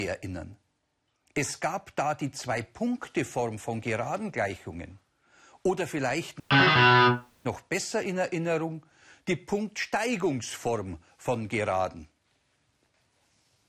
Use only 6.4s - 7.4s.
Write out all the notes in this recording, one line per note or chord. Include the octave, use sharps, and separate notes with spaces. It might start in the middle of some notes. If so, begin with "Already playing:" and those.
C#3
F#3
D#3
B2